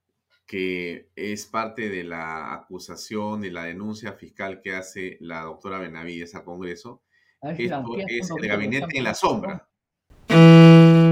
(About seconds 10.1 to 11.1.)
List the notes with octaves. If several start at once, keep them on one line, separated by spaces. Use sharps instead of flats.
E3